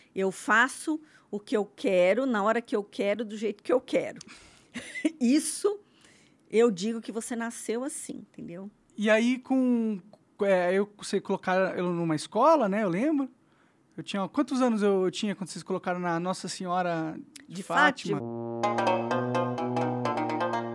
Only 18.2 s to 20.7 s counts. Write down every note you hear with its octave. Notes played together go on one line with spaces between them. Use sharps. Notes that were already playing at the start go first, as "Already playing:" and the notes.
Already playing: A#2
G#3
G3
F#3
B2 F3
F3
B2 E3
E3
D#3
A#2 D3
D#3
D#3
F3
A#3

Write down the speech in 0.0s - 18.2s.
eu faço o que eu quero, na hora que eu quero, do jeito que eu quero. Isso eu digo que você nasceu assim, entendeu? E aí, com, é, eu, você colocaram ele numa escola, né? Eu lembro. Eu tinha. Quantos anos eu tinha quando vocês colocaram na Nossa Senhora de, de Fátima?